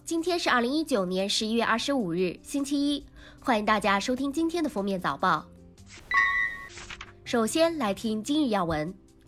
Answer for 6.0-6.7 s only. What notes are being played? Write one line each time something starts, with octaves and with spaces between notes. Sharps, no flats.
C#6 A#6 B6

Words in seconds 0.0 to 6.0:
今天是二零一九年十一月二十五日，星期一，欢迎大家收听今天的封面早报。